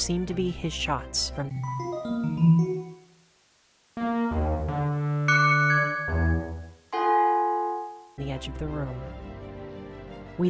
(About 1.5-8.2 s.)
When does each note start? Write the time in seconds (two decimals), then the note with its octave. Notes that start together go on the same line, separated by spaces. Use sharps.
1.51 C3
1.64 B5
1.80 F4
1.92 D#5
2.05 A#3
2.24 D#3
2.37 E3
2.59 F#4
3.97 A#3
4.31 D#2
4.68 D3
5.28 D6 F#6 C#7
5.70 G#6
6.08 E2
6.93 F4 A4 F#5 G#5 C6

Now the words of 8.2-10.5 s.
the edge of the room. We